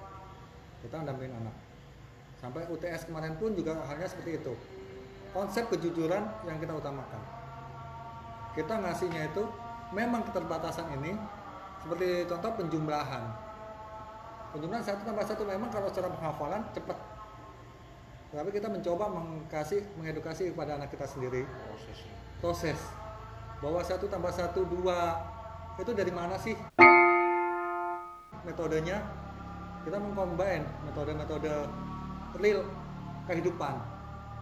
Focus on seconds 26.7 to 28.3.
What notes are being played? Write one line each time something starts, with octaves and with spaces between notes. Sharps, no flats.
F4 A5 D#6 C7 C#7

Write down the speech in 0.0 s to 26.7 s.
kita mendampingin anak. Sampai UTS kemarin pun juga halnya seperti itu. Konsep kejujuran yang kita utamakan. Kita ngasihnya itu memang keterbatasan ini seperti contoh penjumlahan. Penjumlahan satu tambah satu memang kalau secara penghafalan cepat. Tapi kita mencoba mengkasih mengedukasi kepada anak kita sendiri. Prosesnya proses. Bahwa satu tambah satu dua. Itu dari mana sih